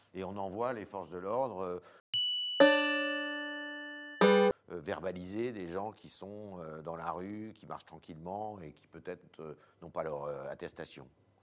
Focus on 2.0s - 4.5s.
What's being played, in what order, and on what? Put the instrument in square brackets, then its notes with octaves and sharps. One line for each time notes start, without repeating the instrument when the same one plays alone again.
[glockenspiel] F#7
[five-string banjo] D4 [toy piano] C#5 [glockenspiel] A6
[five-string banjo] G3 [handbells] G#4 B4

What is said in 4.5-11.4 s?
euh, verbaliser des gens qui sont dans la rue, qui marchent tranquillement et qui peut-être n'ont pas leur attestation.